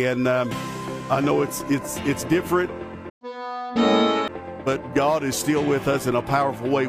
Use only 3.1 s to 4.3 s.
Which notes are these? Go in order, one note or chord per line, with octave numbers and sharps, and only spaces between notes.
B3
A2 G#3 A#3 C#4 A4 D#5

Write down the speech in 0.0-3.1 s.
And um, I know it's, it's, it's different.